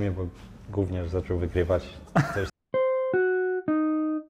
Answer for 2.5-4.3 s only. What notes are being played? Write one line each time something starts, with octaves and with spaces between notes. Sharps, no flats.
C5
F#4
D#4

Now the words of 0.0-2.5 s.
mnie, bo głównie zaczął wygrywać coś